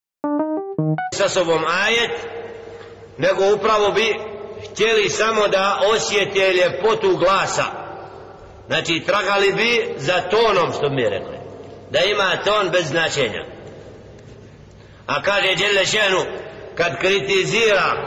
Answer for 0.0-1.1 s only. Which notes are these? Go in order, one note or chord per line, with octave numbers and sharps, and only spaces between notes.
D4
D#4
G4
D#3
F#5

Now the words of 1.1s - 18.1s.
sa sobom ajet nego upravo bi htjeli samo da osjete ljepotu glasa znači tragali bi za tonom što mi je rekli da ima ton bez značenja a kaže Đele Šenu kad kritizira